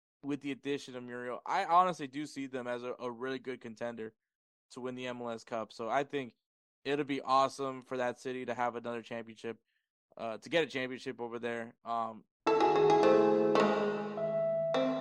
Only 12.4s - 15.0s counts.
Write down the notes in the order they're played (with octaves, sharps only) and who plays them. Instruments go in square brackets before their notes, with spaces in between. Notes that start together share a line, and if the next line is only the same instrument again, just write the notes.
[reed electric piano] E4 [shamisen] A4
[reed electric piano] F#4 [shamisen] G#4
[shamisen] F#4 [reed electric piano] G#4
[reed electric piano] E4 [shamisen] G#4
[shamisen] A3 [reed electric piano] C5
[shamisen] A3
G#3
[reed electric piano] E5
[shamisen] C4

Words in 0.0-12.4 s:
with the addition of Muriel, I honestly do see them as a, a really good contender to win the MLS Cup. So I think it'll be awesome for that city to have another championship, uh, to get a championship over there. Um,